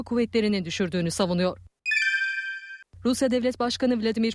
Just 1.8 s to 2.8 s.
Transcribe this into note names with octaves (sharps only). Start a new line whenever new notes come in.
D#7
A6
D7
G6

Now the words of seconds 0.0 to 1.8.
Kuvvetleri'nin düşürdüğünü savunuyor.